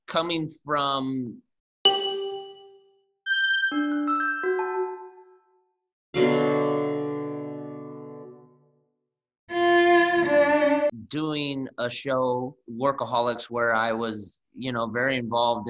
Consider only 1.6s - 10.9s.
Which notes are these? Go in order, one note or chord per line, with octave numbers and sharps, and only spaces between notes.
G4 F#7
G6
D4
F#6
E6
G6
F#4
A5
B2 D3 F#3 F5
F4
D4